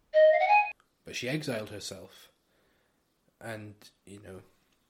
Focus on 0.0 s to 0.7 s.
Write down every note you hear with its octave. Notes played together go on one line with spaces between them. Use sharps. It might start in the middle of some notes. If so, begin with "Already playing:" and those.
D#5
F5
F#5
G#5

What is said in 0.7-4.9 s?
but she exiled herself. And you know,